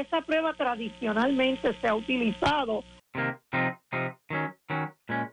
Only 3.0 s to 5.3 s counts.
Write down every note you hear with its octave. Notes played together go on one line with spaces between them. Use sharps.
C3 D#3 A#3
C3 F3 C4 D#4
C3 F3 C4 D#4
D#3 F#3 C#4
D#3 F#3 C#4
A#2 G#3 C#4